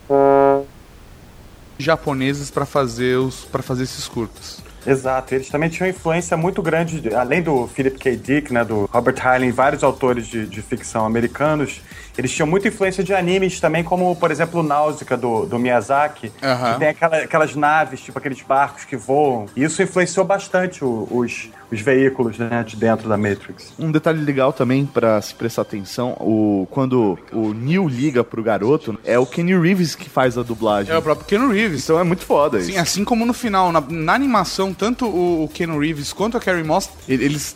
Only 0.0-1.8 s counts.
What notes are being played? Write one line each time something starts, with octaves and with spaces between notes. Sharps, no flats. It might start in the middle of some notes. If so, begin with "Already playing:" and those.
C#3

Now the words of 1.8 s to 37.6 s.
japoneses para fazer os para fazer esses curtas. Exato, eles também tinham influência muito grande, de- além do Philip K. Dick, né, do Robert Heinlein, vários autores de, de ficção americanos, eles tinham muita influência de animes também, como, por exemplo, o Náusica, do, do Miyazaki, que tem aquela- aquelas naves, tipo aqueles barcos que voam, e isso influenciou bastante o- os, os veículos né, de dentro da Matrix. Um detalhe legal também pra se prestar atenção, o quando o Neil liga pro garoto, é o Kenny Reeves que faz a dublagem. É o próprio Keanu Reeves. Então é muito foda isso. Sim, assim como no final, na, na animação, tanto o, o Keanu Reeves quanto a Carrie Moss, eles